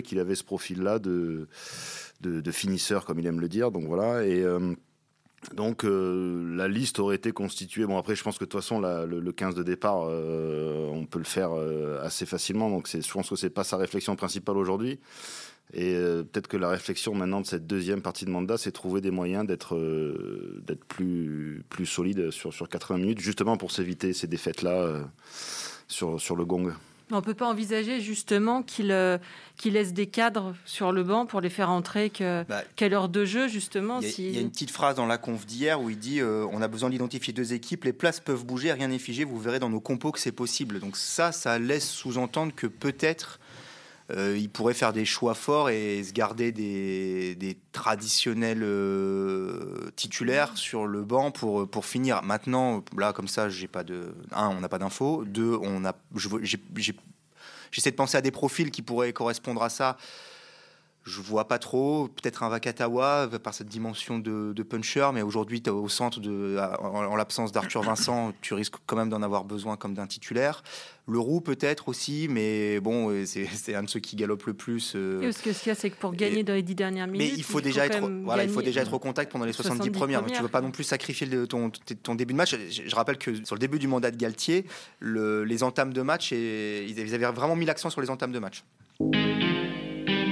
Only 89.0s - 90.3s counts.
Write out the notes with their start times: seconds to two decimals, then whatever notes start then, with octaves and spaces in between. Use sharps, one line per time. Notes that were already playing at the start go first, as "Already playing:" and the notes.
Already playing: G#1 G#2 D#3
89.14 G#3
89.42 F3
90.09 G3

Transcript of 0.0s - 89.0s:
qu'il avait ce profil-là de, de, de finisseur comme il aime le dire. Donc voilà et euh, donc euh, la liste aurait été constituée. Bon après, je pense que de toute façon, le, le 15 de départ, euh, on peut le faire euh, assez facilement. Donc je pense que c'est pas sa réflexion principale aujourd'hui. Et peut-être que la réflexion maintenant de cette deuxième partie de mandat, c'est trouver des moyens d'être d'être plus plus solide sur sur 80 minutes, justement pour s'éviter ces défaites là sur sur le gong. On peut pas envisager justement qu'il euh, qu'il laisse des cadres sur le banc pour les faire entrer que, Bah, quelle heure de jeu justement Il y, a, si... il y a une petite phrase dans la conf d'hier où il dit euh, on a besoin d'identifier deux équipes, les places peuvent bouger, rien n'est figé, vous verrez dans nos compos que c'est possible. Donc ça, ça laisse sous-entendre que peut-être euh, il pourrait faire des choix forts et se garder des, des traditionnels euh, titulaires sur le banc pour, pour finir. Maintenant, là comme ça, j'ai pas de un, on n'a pas d'infos. Deux, on a, j'essaie de penser à des profils qui pourraient correspondre à ça. Je vois pas trop, peut-être un Vakatawa par cette dimension de, de puncher, mais aujourd'hui, t'es au centre de, en, en l'absence d'Arthur Vincent, tu risques quand même d'en avoir besoin comme d'un titulaire. Le roux peut-être aussi, mais bon, euh, c'est un de ceux qui galope le plus. euh, Oui, parce que ce qu'il y a, c'est que pour gagner Et- dans les dix dernières minutes, mais il faut déjà être, voilà, il faut déjà être au contact pendant les 70, 70 premières. Donc, tu premières. veux pas non plus sacrifier le- ton, ton début de match. Je, je rappelle que sur le début du mandat de Galtier, le- les entames de match, et, ils avaient vraiment mis l'accent sur les entames de match.